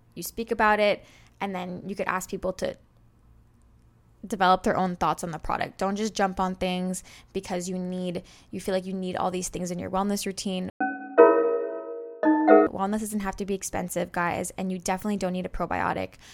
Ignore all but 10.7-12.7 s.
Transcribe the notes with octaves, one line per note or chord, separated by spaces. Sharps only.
C#4
E4 F4 G#4 A#4 C#5 E5
D#4 D#5
G#4 A#4 C5 E5 F#5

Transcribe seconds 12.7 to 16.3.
Wellness doesn't have to be expensive, guys, and you definitely don't need a probiotic